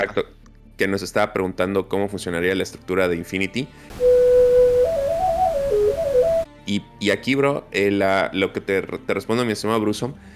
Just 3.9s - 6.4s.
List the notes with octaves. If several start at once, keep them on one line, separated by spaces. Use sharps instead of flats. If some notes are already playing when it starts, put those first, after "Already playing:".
B4
E5
C#5
E5
F#5
E5
F#5
E5
C#5
G#4
C#5
E5
C#5
B4
E5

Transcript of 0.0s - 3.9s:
Exacto, que nos estaba preguntando cómo funcionaría la estructura de Infinity.